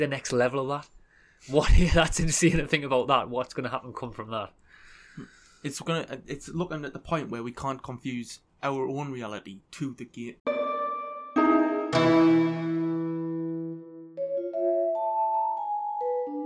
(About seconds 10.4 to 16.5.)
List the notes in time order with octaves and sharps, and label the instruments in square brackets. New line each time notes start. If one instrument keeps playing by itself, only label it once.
[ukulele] D5
D#4 E4 G#4 A#5
[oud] E3 E4
[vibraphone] C#5
F4
E5
A5
A#5
G#5
B4
D4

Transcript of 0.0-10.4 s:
the next level of that? What that's insane to think about that. What's going to happen come from that? it's gonna it's looking at the point where we can't confuse our own reality to the